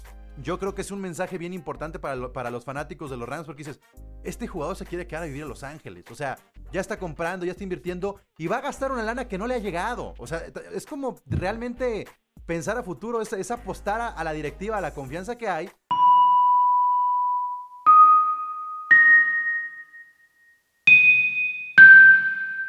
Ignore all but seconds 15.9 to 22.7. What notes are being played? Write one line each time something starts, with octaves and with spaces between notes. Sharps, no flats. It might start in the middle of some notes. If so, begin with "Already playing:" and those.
B5
D#6
A#6
D#7
G6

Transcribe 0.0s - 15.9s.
yo creo que es un mensaje bien importante para, lo- para los fanáticos de los Rams porque dices, este jugador se quiere quedar a vivir en Los Ángeles. O sea, ya está comprando, ya está invirtiendo y va a gastar una lana que no le ha llegado. O sea, es como realmente pensar a futuro, es, es apostar a, a la directiva, a la confianza que hay.